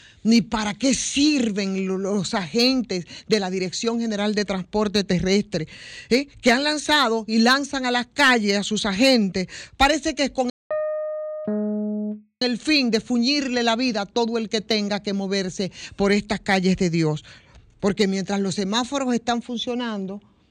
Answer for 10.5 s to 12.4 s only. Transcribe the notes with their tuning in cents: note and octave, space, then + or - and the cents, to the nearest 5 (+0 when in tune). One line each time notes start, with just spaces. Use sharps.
D#5 -20
G#3 +25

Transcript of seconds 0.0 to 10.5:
ni para qué sirven lo- los agentes de la Dirección General de Transporte Terrestre, ¿eh? que han lanzado y lanzan a las calles a sus agentes, parece que es con